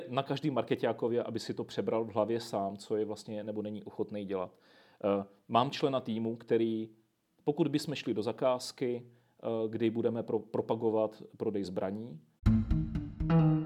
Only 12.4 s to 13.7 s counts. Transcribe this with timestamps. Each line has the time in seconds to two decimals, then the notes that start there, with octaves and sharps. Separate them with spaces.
12.46 A2
12.70 D#3
12.95 D3
13.20 D#3
13.29 E3
13.39 D#3